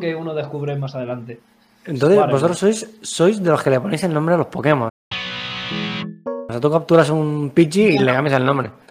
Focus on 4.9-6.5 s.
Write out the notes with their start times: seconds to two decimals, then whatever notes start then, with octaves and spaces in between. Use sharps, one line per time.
5.12 F#3 B3
5.71 E3 G#3
6.26 B3 A#4 C#5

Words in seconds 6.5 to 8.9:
O sea, tú capturas un Pidgey y le cambias el nombre.